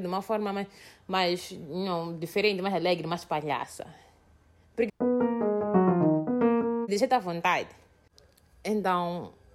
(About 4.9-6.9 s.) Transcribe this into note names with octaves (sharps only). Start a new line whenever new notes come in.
B3 B4
A#3 A#4
G#3 G#4
G#3 G#4
F#3 F#4
F3 F4
D#3 D#4
B3
A#3
A#3